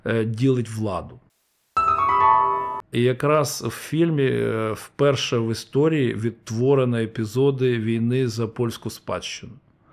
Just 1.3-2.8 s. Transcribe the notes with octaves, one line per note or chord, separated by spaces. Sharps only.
E6
D#6
C#6
B5 D#6
A5 C#6